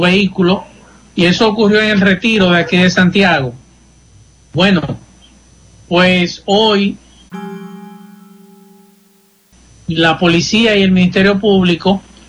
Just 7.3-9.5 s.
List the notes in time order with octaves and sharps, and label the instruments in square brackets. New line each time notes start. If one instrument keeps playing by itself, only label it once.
[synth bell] F3 F#3 G#3 G4 G#5 E6